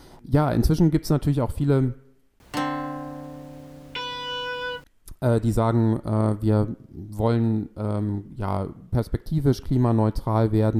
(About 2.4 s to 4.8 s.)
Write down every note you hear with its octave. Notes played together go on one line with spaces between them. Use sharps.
D3 C4
B4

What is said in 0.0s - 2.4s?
Ja, inzwischen gibt es natürlich auch viele